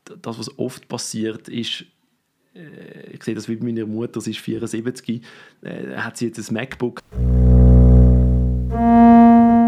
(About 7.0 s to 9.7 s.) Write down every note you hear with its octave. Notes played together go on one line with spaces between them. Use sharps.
B1
A#3